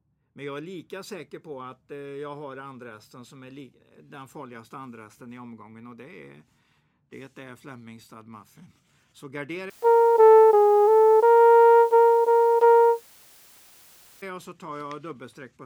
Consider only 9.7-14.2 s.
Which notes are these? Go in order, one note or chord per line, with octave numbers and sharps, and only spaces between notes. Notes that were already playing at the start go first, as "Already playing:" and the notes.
A#4
A4
G#4
A4
A#4
A#4
A#4
A#4